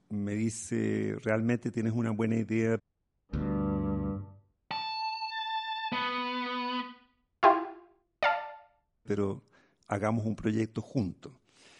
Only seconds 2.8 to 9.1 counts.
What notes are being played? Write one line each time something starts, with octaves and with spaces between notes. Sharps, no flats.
D2 G2 B2
A5
B3
E4 F4 G4
D5 F5 A5